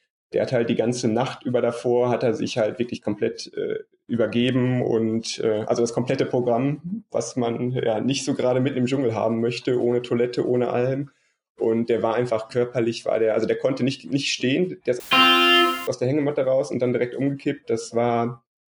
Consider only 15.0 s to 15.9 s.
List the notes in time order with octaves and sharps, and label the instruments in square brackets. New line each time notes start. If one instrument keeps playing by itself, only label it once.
[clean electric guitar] C4 [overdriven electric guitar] F4